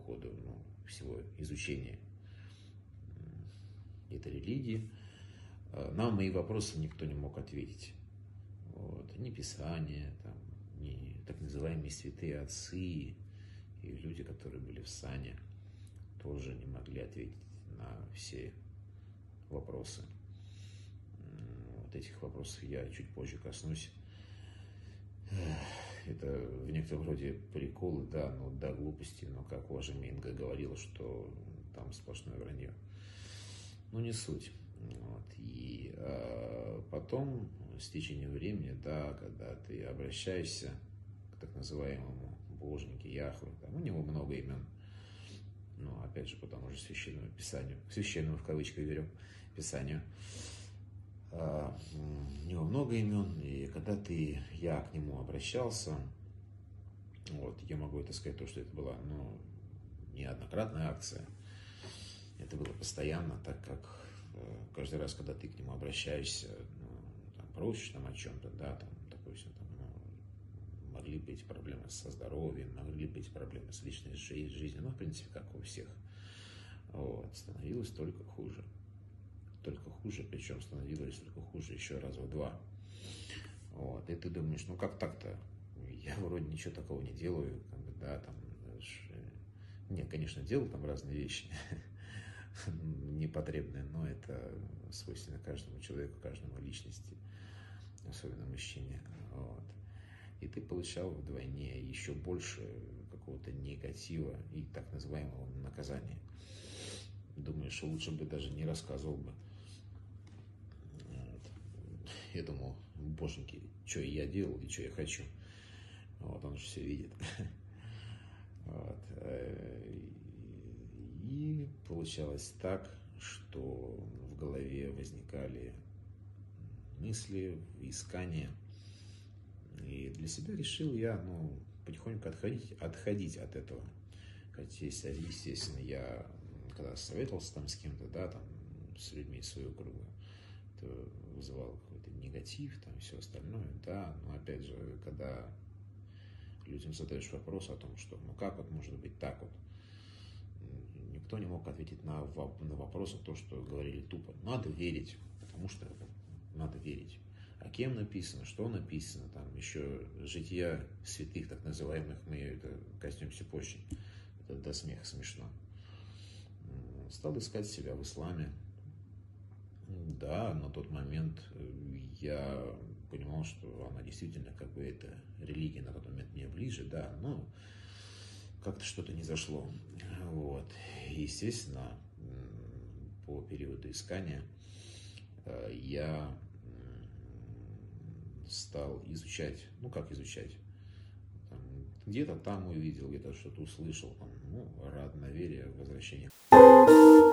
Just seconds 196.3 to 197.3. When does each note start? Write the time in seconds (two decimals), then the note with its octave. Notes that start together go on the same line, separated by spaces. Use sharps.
196.52 C4 G#4 B4 C5 A5
196.87 D#4 A#4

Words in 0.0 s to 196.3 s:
ходу ну, всего изучения этой религии, а, на мои вопросы никто не мог ответить. Вот. Ни Писание, там, ни так называемые святые отцы и люди, которые были в сане, тоже не могли ответить на все вопросы. Вот этих вопросов я чуть позже коснусь это в некотором роде приколы, да, но до глупости, но как уважаемая Инга говорила, что там сплошное вранье. Ну, не суть. Вот. И а, потом, с течением времени, да, когда ты обращаешься к так называемому божнике Яхве, там у него много имен, ну, опять же, по тому же священному писанию, священному в кавычках берем, писанию, у него много имен, и когда ты, я к нему обращался, вот, я могу это сказать, то, что это была, ну, неоднократная акция, это было постоянно, так как э, каждый раз, когда ты к нему обращаешься, ну, там, просишь там о чем-то, да, там, допустим, там, ну, могли быть проблемы со здоровьем, могли быть проблемы с личной жизнью, ну, в принципе, как у всех, вот, становилось только хуже только хуже, причем становилось только хуже еще раза в два. Вот. И ты думаешь, ну как так-то? Я вроде ничего такого не делаю, как бы, да, там, э, нет, конечно, делал там разные вещи непотребные, но это свойственно каждому человеку, каждому личности, особенно мужчине. Вот. И ты получал вдвойне еще больше какого-то негатива и так называемого наказания. Думаешь, лучше бы даже не рассказывал бы. Я думал, боженьки, что я делал и что я хочу. Вот, он же все видит. Вот. Э, и получалось так, что в голове возникали мысли, искания. И для себя решил я, ну, потихоньку отходить, отходить от этого. Хотя, естественно, я когда советовался там с кем-то, да, там, с людьми из своего круга, это вызывало какой-то негатив там все остальное, да, но опять же, когда людям задаешь вопрос о том, что ну как вот может быть так вот, никто не мог ответить на, на вопрос о том, что говорили тупо. Надо верить, потому что надо верить. А кем написано, что написано, там еще жития святых, так называемых, мы это коснемся позже. Это до смеха смешно. Стал искать себя в исламе, да, на тот момент э, я понимал, что она действительно, как бы, эта религия на тот момент мне ближе, да, но как-то что-то не зашло. Вот. естественно, по периоду искания я стал изучать, ну как изучать, где-то там увидел, где-то что-то услышал, там, ну, вере, возвращение